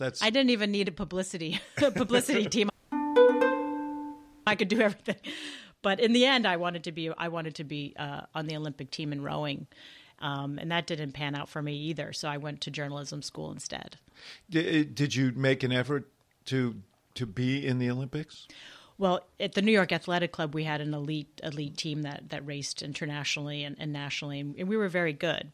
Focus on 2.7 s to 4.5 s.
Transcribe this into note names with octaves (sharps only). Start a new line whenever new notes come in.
D4
B4
D4
C5